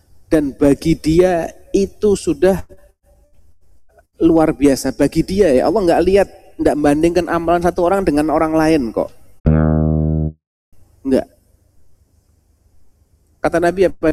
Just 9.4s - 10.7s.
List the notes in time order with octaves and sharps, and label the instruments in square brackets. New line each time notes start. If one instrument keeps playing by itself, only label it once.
[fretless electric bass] D#2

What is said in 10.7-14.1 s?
Nggak. Kata Nabi apa?